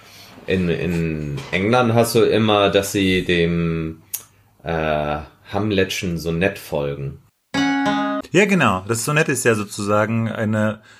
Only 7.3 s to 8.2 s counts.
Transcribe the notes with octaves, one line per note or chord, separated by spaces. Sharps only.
C#4 F#5
G#3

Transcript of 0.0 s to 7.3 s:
in, in England hast du immer, dass sie dem äh, Hamletschen Sonett folgen.